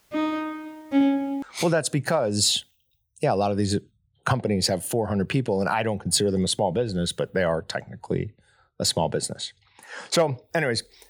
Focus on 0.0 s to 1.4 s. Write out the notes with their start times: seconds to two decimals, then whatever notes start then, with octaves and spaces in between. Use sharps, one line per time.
0.12 D#4
0.92 C#4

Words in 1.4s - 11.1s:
Well, that's because, yeah, a lot of these companies have 400 people, and I don't consider them a small business, but they are technically a small business. So, anyways,